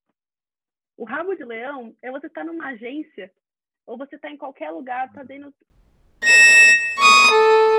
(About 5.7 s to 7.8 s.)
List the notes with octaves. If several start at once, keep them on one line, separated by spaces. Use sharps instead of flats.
A#6 E7
C#6 D#6
A4